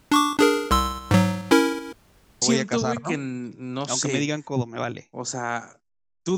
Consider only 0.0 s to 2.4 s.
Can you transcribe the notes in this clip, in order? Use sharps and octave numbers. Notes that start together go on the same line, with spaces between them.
D4 C#6 D6
D4 G#4 A#4
C2 C6 E6
G#2 F#3
C#4 E4 A#4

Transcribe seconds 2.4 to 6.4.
voy a siento, casar, güey, ¿no? que n- no Aunque sé. me digan codo, me vale. O sea, tú